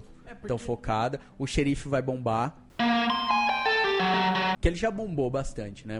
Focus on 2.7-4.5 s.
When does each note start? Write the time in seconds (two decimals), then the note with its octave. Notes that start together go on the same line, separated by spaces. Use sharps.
2.80 A#3
3.10 C6
3.31 G#5
3.50 G5
3.66 A4
3.84 G4
4.00 F#3
4.14 F#3
4.35 F#3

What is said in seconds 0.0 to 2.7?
É, porque- tão focada. O xerife vai bombar.